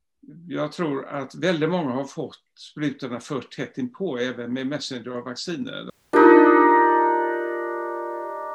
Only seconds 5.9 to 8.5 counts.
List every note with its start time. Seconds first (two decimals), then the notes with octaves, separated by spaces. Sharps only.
6.13 D4 D#4 F4 G4 A#4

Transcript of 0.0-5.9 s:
jag tror att väldigt många har fått sprutorna för tätt inpå, även med messengervacciner.